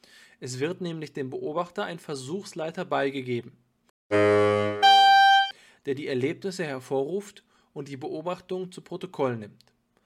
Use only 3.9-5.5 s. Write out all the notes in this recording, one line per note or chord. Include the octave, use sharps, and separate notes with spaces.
G#2
G5